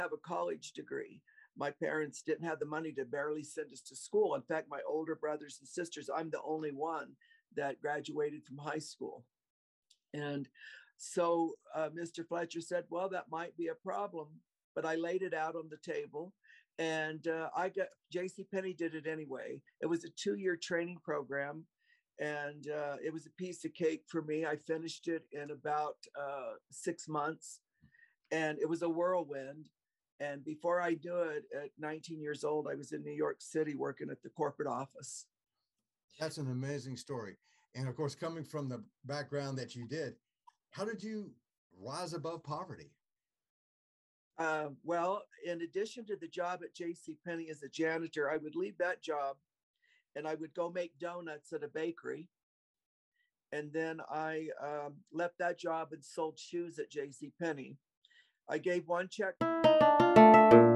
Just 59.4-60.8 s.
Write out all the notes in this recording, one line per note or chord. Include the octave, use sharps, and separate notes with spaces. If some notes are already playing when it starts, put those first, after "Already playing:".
E4
D#4
D4
F4
A3
E5
A#2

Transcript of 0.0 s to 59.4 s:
have a college degree. My parents didn't have the money to barely send us to school. In fact, my older brothers and sisters, I'm the only one that graduated from high school. And so uh, Mr. Fletcher said, well, that might be a problem, but I laid it out on the table and uh, I got, JC Penney did it anyway. It was a two-year training program and uh, it was a piece of cake for me. I finished it in about uh, six months and it was a whirlwind. And before I do it at 19 years old, I was in New York City working at the corporate office. That's an amazing story. And of course, coming from the background that you did, how did you rise above poverty? Uh, well, in addition to the job at J.C. Penney as a janitor, I would leave that job and I would go make donuts at a bakery. And then I um, left that job and sold shoes at J.C. Penney. I gave one check